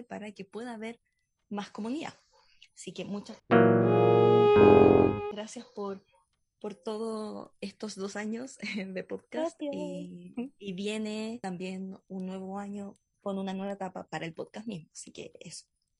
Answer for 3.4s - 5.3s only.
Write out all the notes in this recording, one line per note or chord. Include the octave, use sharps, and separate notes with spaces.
A#2 E3 F#3 A#3
G#4
F1 G#2